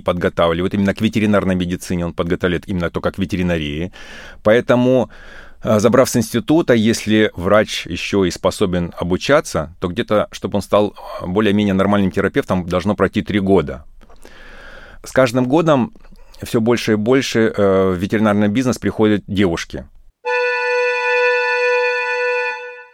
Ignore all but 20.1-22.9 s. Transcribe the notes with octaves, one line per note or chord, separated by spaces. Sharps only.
B4 A5